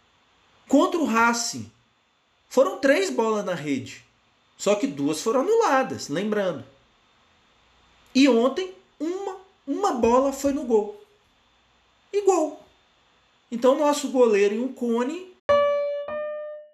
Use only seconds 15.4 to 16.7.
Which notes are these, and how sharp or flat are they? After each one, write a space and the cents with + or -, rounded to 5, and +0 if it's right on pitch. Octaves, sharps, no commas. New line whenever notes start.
D5 -35
D5 +40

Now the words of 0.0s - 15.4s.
Contra o Racing, foram três bolas na rede. Só que duas foram anuladas, lembrando. E ontem, uma, uma bola foi no gol. E gol. Então, nosso goleiro e um cone